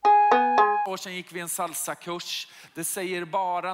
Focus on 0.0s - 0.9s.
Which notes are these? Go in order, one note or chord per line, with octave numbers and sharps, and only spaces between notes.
G#4 G#5
B3
G#3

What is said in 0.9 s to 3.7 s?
år sedan gick vi en salsakurs. Det säger bara